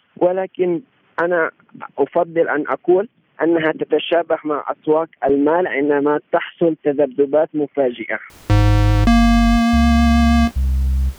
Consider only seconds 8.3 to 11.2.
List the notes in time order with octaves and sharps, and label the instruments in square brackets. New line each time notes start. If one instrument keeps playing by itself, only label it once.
[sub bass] G1 [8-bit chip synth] G#2
[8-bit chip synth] A#3
[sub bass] C#2
C2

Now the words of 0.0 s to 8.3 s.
ولكن أنا أفضل أن أقول أنها تتشابه مع أسواق المال عندما تحصل تذبذبات مفاجئة.